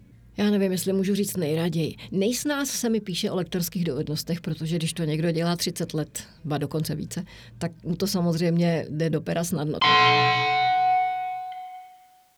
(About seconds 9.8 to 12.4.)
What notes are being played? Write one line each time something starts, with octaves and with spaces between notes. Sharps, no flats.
F#5 C6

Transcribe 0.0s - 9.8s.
já nevím, jestli můžu říct nejraději. Nejsnáz se mi píše o lektorských dovednostech, protože když to někdo dělá 30 let, ba dokonce více, tak mu to samozřejmě jde do pera snadno.